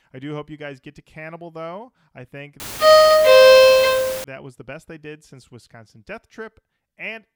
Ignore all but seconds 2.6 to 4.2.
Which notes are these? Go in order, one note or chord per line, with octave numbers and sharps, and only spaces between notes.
D#5
C5